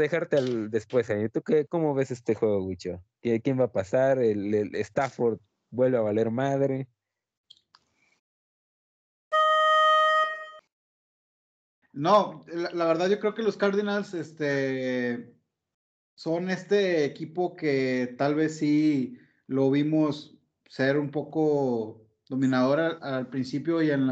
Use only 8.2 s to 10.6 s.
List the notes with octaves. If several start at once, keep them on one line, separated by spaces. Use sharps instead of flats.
D#5